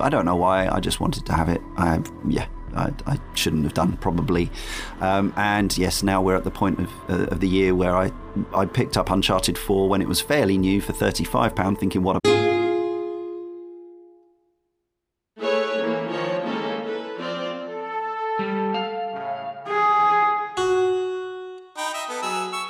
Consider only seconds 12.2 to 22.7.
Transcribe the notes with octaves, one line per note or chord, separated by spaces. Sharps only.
F4 G#4
A3 E4 G#4 B4 C#5
E3 A#3 C#4
D#3 F3 C#5
G#3 A#3 C#4 D#4 E4 A4
A4 B4
F3 C4 F4 D5
A4
G3
F5
A2 C#3
G#4
F#4
D#4 G5 B5
D#5 E5
B3 A4
F#3 G#4 E6
C#6 E6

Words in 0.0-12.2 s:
I don't know why, I just wanted to have it. I, yeah, I, I, shouldn't have done probably. Um, and yes, now we're at the point of, uh, of the year where I I picked up Uncharted 4 when it was fairly new for £35, thinking what a